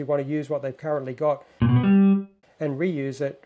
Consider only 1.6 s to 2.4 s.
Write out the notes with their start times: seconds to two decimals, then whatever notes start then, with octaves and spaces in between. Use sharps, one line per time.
1.62 A#2
1.69 B2
1.76 B3
1.83 G3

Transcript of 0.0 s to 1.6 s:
want to use what they've currently got